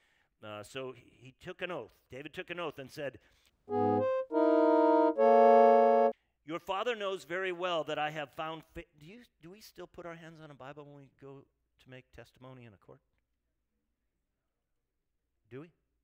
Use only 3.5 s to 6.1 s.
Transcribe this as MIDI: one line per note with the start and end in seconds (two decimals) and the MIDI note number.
3.70 3.98 44
3.70 3.98 59
3.70 3.98 68
3.98 4.20 72
4.32 5.08 63
4.32 5.08 64
4.32 5.08 70
5.18 6.07 58
5.18 6.07 69
5.18 6.07 73